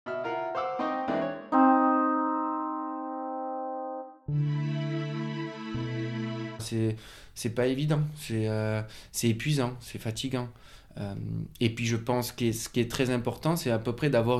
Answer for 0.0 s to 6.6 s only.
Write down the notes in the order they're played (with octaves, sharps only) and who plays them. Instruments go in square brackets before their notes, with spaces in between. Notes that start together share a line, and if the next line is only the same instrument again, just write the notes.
[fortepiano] B2 E5 F6
E4 F4 A#4 F5 F#5
C5 F5 F#5 D6 E6
C4 D#4 C5 D#5 G5 C#6
E3 G#3 A#3 C4 D4 E4
C#5
[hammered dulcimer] C4 D#4
[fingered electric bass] D3 [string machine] A3 E4 B5
[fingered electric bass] B2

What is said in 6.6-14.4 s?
C'est pas évident. C'est euh, épuisant, c'est fatigant. Euh, et puis je pense que ce qui est très important, c'est à peu près d'avoir